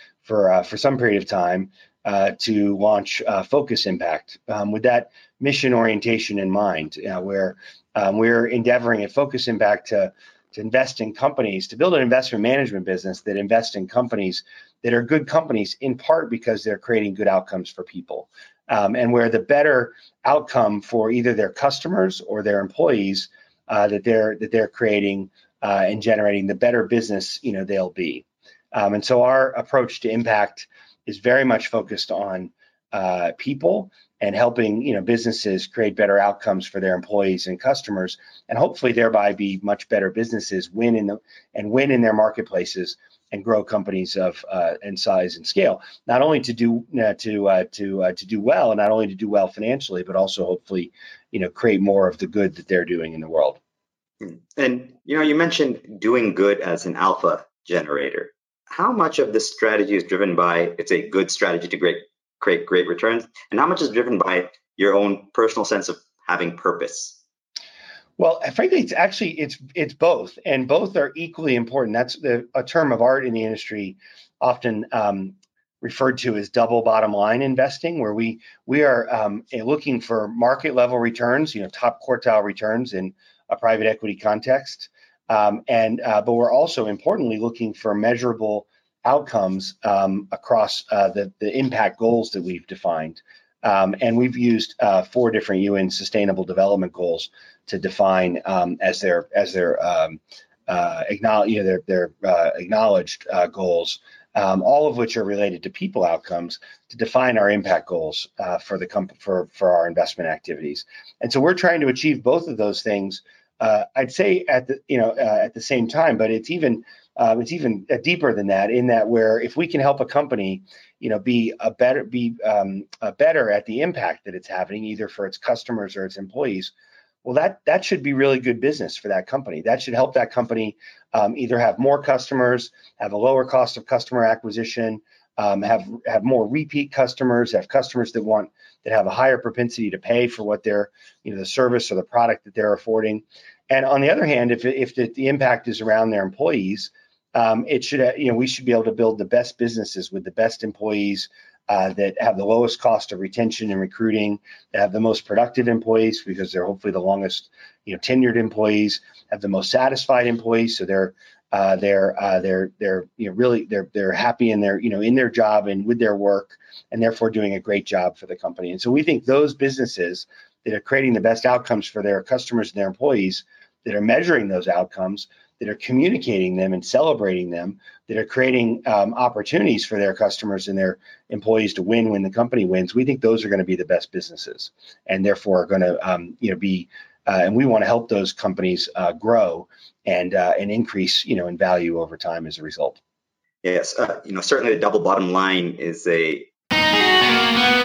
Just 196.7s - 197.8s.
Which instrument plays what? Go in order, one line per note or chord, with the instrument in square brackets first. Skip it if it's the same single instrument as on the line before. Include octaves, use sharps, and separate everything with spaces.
[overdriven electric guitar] D#4
G#4
F#4
B3
A#3
B3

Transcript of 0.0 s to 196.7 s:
for for some period of time to launch Focus Impact um, with that mission orientation in mind, where um, we're endeavoring at Focus Impact to to invest in companies, to build an investment management business that invest in companies that are good companies in part because they're creating good outcomes for people. Um, and where the better outcome for either their customers or their employees uh, that they're that they're creating uh, and generating, the better business you know they'll be. Um, and so our approach to impact is very much focused on uh, people and helping you know businesses create better outcomes for their employees and customers and hopefully thereby be much better businesses win in the and win in their marketplaces and grow companies of uh, and size and scale not only to do uh, to uh, to uh, to do well and not only to do well financially but also hopefully you know create more of the good that they're doing in the world and you know you mentioned doing good as an alpha generator. How much of this strategy is driven by it's a good strategy to create create great returns and how much is driven by your own personal sense of having purpose? Well frankly it's actually it's it's both and both are equally important. That's the, a term of art in the industry often um, referred to as double bottom line investing where we we are um, looking for market level returns you know top quartile returns in a private equity context um, and uh, but we're also importantly looking for measurable outcomes um, across uh, the, the impact goals that we've defined. Um, and we've used uh, four different UN Sustainable Development Goals to define um, as their as their um, uh, acknowledge, you know, their their uh, acknowledged uh, goals, um, all of which are related to people outcomes, to define our impact goals for the comp- for for our investment activities. And so we're trying to achieve both of those things. I'd say at the you know at the same time, but it's even um, it's even uh, deeper than that in that where if we can help a company you know be a better be um, a better at the impact that it's having either for its customers or its employees well that that should be really good business for that company. That should help that company um, either have more customers have a lower cost of customer acquisition um, have have more repeat customers have customers that want that have a higher propensity to pay for what they're you know the service or the product that they're affording. And on the other hand if, if the, the impact is around their employees um, it should you know we should be able to build the best businesses with the best employees uh, that have the lowest cost of retention and recruiting that have the most productive employees because they're hopefully the longest you know tenured employees have the most satisfied employees so they're uh, they're uh, they're they're you know really they're they're happy in their you know in their job and with their work and therefore doing a great job for the company and so we think those businesses that are creating the best outcomes for their customers and their employees that are measuring those outcomes that are communicating them and celebrating them, that are creating um, opportunities for their customers and their employees to win when the company wins. We think those are going to be the best businesses, and therefore are going to um, you know be. Uh, and we want to help those companies uh, grow and uh, and increase you know in value over time as a result. Yes, uh, you know certainly the double bottom line is a